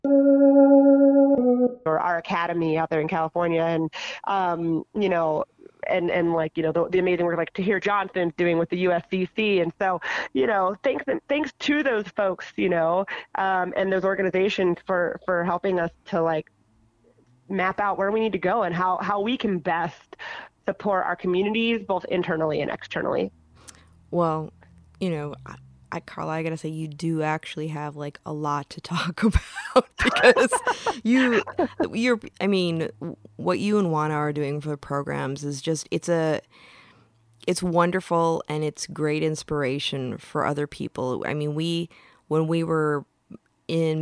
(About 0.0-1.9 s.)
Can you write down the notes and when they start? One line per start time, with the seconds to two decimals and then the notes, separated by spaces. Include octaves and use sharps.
0.04 C#4
1.38 B3